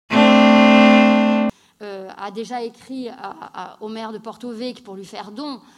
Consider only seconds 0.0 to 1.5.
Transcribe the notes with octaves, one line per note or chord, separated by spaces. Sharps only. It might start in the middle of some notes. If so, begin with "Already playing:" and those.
A3 C4 D4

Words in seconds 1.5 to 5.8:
a déjà écrit au maire de Porto Vecchio pour lui faire don